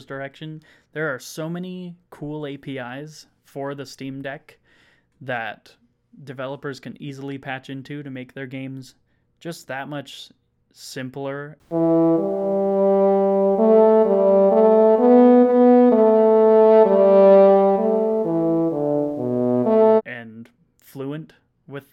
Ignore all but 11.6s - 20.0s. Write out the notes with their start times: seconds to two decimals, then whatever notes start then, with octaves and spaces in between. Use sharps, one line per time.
11.72 E3
12.18 G3
13.58 A3
14.05 G3
14.52 A3
14.98 B3
15.45 B3
15.92 A3
16.85 G3
17.78 A3
18.25 E3
18.71 D3
19.18 B2
19.65 A3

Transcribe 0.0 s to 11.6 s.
direction, there are so many cool APIs for the Steam Deck that developers can easily patch into to make their games just that much simpler